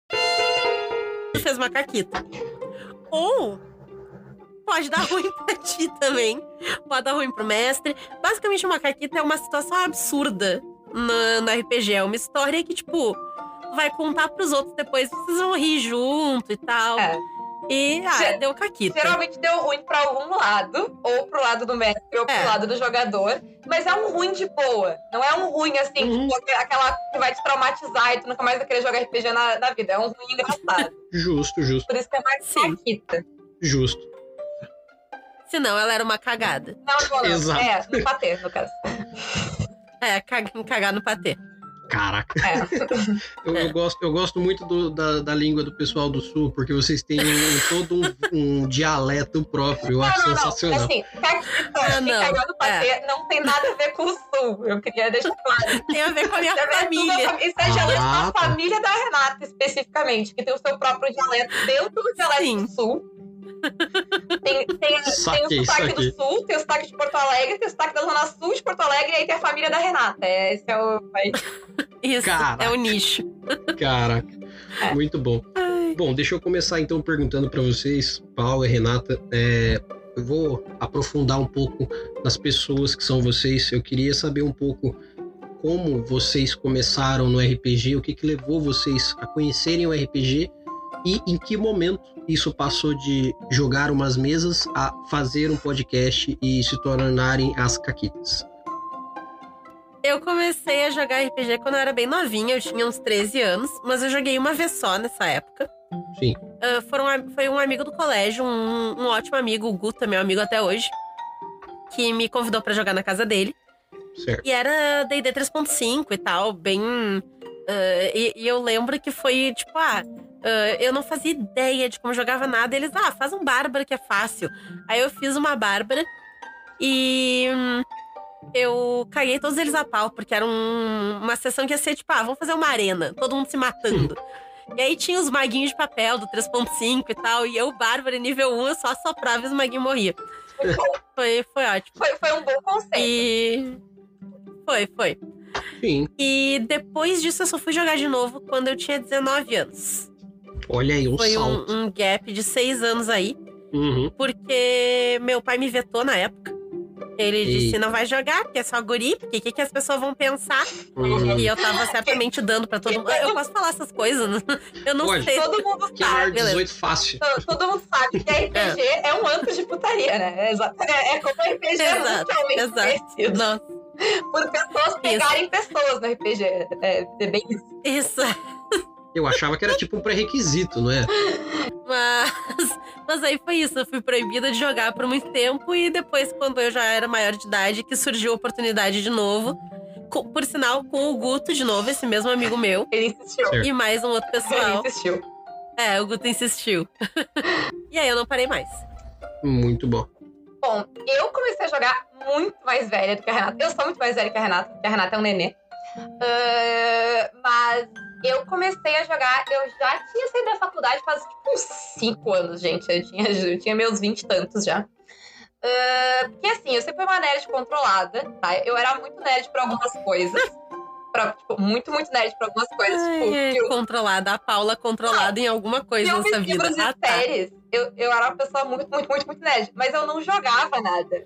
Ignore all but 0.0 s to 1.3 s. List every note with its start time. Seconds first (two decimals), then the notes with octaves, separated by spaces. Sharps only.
0.12 A4 B4 F5
0.38 A4 B4
0.57 B4
0.64 G#4 A#4
0.91 G#4 A#4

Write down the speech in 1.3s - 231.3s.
Tu fez uma caquita. Ou pode dar ruim pra ti também. Pode dar ruim pro mestre. Basicamente, uma caquita é uma situação absurda no, no RPG. É uma história que, tipo, vai contar pros outros depois, vocês vão rir junto e tal. É. E, ah, deu caquita. Geralmente deu ruim pra algum lado, ou pro lado do mestre, ou pro é. lado do jogador. Mas é um ruim de boa. Não é um ruim, assim, uhum. tipo, aquela que vai te traumatizar e tu nunca mais vai querer jogar RPG na, na vida. É um ruim engraçado. justo, justo. Por isso que é mais Sim. caquita. Justo. Senão ela era uma cagada. Não, não, não. Exato. É, no patê, no caso. É, cagar no patê. Caraca. É. eu, eu, gosto, eu gosto muito do, da, da língua do pessoal do sul, porque vocês têm um, todo um, um, dialeto próprio. Eu não, acho não, sensacional. Não. Assim, ah, não. cagando patê é. não tem nada a ver com o sul. Eu queria deixar claro. Tem a ver com a minha família. Isso é dialeto ah, da tá. família da Renata, especificamente, que tem o seu próprio dialeto dentro do dialeto Sim. do sul. Tem, tem, saquei, tem o sotaque saquei. do sul, tem o sotaque de Porto Alegre, tem o sotaque da Zona Sul de Porto Alegre, e aí tem a família da Renata. É, esse é o. Isso, Caraca. é o nicho. Caraca, é. muito bom. Ai. Bom, deixa eu começar então perguntando para vocês, Paulo e Renata. É, eu vou aprofundar um pouco nas pessoas que são vocês. Eu queria saber um pouco como vocês começaram no RPG, o que, que levou vocês a conhecerem o RPG e em que momento isso passou de jogar umas mesas a fazer um podcast e se tornarem as caquitas? Eu comecei a jogar RPG quando eu era bem novinha, eu tinha uns 13 anos, mas eu joguei uma vez só nessa época. Sim. Uh, foram, foi um amigo do colégio, um, um ótimo amigo, o Guta, meu amigo até hoje, que me convidou para jogar na casa dele. Certo. E era D&D 3.5 e tal, bem... Uh, e, e, eu lembro que foi, tipo, ah, Uh, eu não fazia ideia de como jogava nada. Eles, ah, faz um Bárbara que é fácil. Aí eu fiz uma Bárbara e hum, eu caguei todos eles a pau, porque era um, uma sessão que ia ser tipo, ah, vamos fazer uma arena, todo mundo se matando. e aí tinha os maguinhos de papel do 3.5 e tal, e eu, Bárbara, nível 1, eu só soprava e os maguinhos morriam. foi, foi ótimo. Foi, foi um bom conceito. E. Foi, foi. Sim. E depois disso eu só fui jogar de novo quando eu tinha 19 anos. Olha aí, um Foi salto. Um, um gap de seis anos aí. Uhum. Porque meu pai me vetou na época. Ele disse: não vai jogar, porque é só guri, porque o que, que as pessoas vão pensar? Uhum. E eu tava certamente dando pra todo mundo. Eu posso falar essas coisas? Eu não Pode. sei. Todo mundo sabe. 18 fácil. Todo, todo, mundo sabe que RPG é. é um antro de putaria, né? É, é como RPG é exato, é exato. Nossa. Por pessoas pegarem isso. pessoas no RPG. É, é bem isso. Isso. Eu achava que era tipo um pré-requisito, não é? Mas, mas aí foi isso. Eu fui proibida de jogar por muito tempo e depois, quando eu já era maior de idade, que surgiu a oportunidade de novo. por sinal, com o Guto de novo, esse mesmo amigo meu. Ele insistiu. E mais um outro pessoal. Ele insistiu. É, o Guto insistiu. e aí eu não parei mais. Muito bom. Bom, eu comecei a jogar muito mais velha do que a Renata. Eu sou muito mais velha que a Renata, porque a Renata é um nenê. Uh, mas eu comecei a jogar, eu já tinha saído da faculdade faz tipo uns 5 anos, gente. Eu tinha, eu tinha meus 20 e tantos já. Uh, porque assim, eu sempre fui uma nerd controlada, tá? Eu era muito nerd pra algumas coisas. Pra, tipo, muito, muito nerd pra algumas coisas. Ai, tipo, controlada, a Paula controlada não, em alguma coisa nessa vida. Ah, tá. séries, eu, eu era uma pessoa muito, muito, muito, muito nerd. Mas eu não jogava nada.